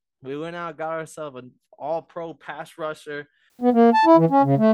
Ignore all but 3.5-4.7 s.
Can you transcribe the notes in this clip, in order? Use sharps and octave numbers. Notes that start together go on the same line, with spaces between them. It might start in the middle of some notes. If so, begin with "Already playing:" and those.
B3
A#3
A5
E4
E3
C#4
C#3
A3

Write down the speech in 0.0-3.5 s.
We went out and got ourselves an all pro pass rusher.